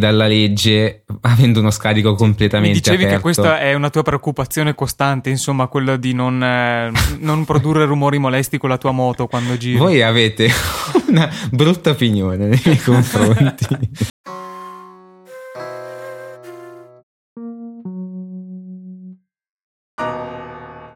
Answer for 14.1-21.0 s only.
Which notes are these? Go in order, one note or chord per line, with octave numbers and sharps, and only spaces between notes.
F#3 C#4 C6
C5
B2 E4
F4
A#3
F#3
D#1 B2 D#5 A#5 D6 F#6